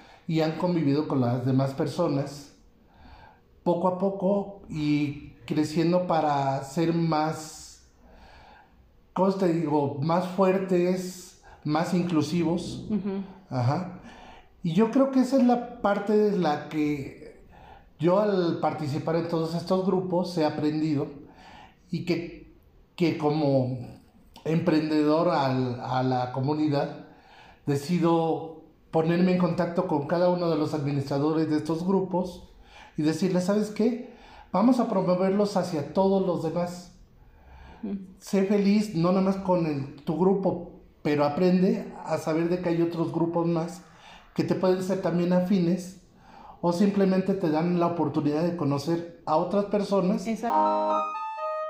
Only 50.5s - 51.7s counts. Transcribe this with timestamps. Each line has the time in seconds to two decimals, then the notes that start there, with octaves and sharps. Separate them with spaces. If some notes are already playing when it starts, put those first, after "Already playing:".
Already playing: G#3 C4 D#4
50.65 E6
50.89 D#6
51.14 A5
51.38 D#5